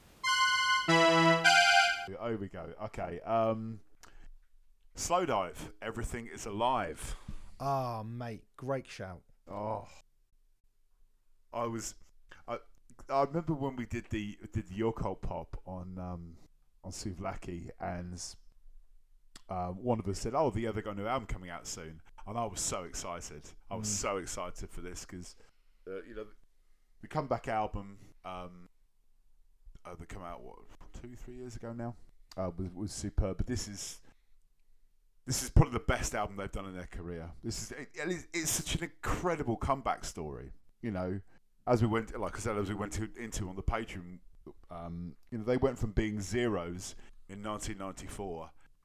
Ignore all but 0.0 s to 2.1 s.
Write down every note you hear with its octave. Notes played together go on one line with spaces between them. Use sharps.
C6 F#6
E3 E5 B5
F5 G5 F#6 G6 D7 D#7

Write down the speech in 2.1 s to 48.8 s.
Here we go. Okay. Um, Slowdive. Everything is alive. Ah, mate, great shout. Oh, I was. I I remember when we did the did the Your Cult pop on um on Souvlaki and. Uh, one of us said, "Oh, the other got a new album coming out soon," and I was so excited. I was Mm. so excited for this because, uh, you know, the comeback album um, uh, that came out what two, three years ago now uh, was was superb. But this is this is probably the best album they've done in their career. This is it, it's such an incredible comeback story. You know, as we went, like I said, as we went to, into on the Patreon, um, you know, they went from being zeros in 1994,